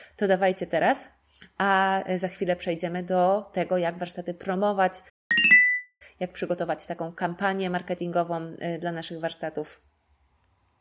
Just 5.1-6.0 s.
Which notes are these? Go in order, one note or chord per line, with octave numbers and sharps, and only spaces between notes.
A#6
F7
E7
B6